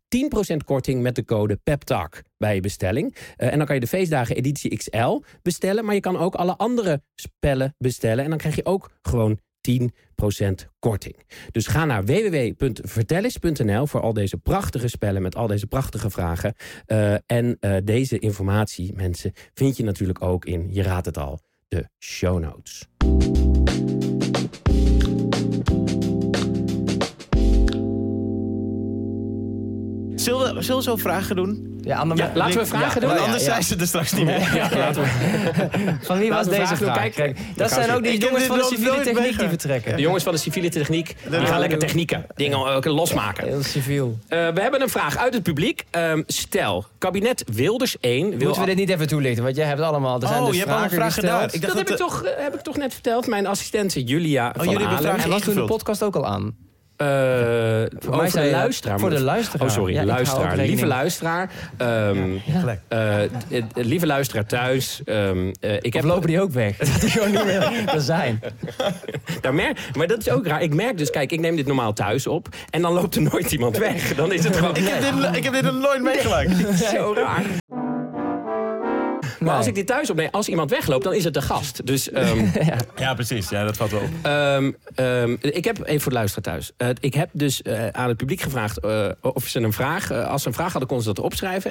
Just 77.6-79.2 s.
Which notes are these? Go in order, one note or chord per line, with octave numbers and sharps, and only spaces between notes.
D3 D#3 G3 A#3 B3
F#2 A#2 A#3 B3 D4
A3 E4 G4
A#3 C4 D4 E4 F#4 A#4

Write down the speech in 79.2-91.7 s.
Maar als ik dit thuis opneem, als iemand wegloopt, dan is het de gast. Dus ehm, Ja, precies. Ja, dat valt wel op. Ehm, ehm, ik heb even voor de luisteraar thuis. Eh, ik heb dus eh, aan het publiek gevraagd eh, of ze een vraag. eh, als ze een vraag hadden, konden ze dat opschrijven.